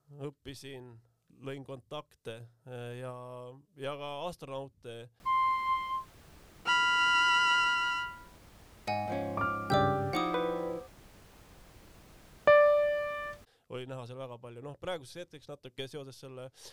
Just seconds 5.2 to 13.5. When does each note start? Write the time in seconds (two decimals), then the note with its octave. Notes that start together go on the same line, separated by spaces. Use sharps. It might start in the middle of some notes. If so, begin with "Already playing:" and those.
5.26 C6
6.66 B5 F6
8.87 G#2 D#5 F#5 G#5
9.07 G#2 F3 C#4
9.37 D6 F6
9.70 G2 C#3 G3 G4 D5 D6 E6 G6
10.13 F3 D#4 E4 F#5 D6 D#6
10.34 B4 C5
12.47 D5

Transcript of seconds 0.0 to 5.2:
õppisin, lõin kontakte ja, ja ka astronaute